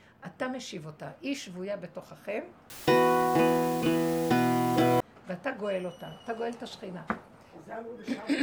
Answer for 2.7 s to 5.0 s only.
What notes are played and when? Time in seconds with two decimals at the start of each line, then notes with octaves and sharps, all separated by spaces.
2.87 E3 B3 F#4 B4
3.35 E3 B3
3.82 E3 B3
4.30 B2 B3
4.77 B2 B3 E4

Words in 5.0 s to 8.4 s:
ואתה גואל אותה, אתה גואל את השכינה. זה אמרו בשם